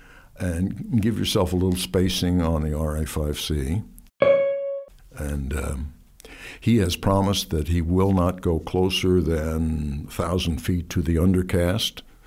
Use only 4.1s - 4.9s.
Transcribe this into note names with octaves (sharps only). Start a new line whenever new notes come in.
C#5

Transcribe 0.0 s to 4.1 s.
and give yourself a little spacing on the RA5C,